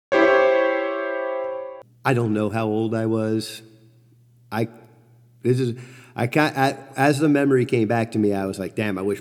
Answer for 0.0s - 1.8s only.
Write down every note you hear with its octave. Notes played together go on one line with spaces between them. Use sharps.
E4 G4 C5 C#5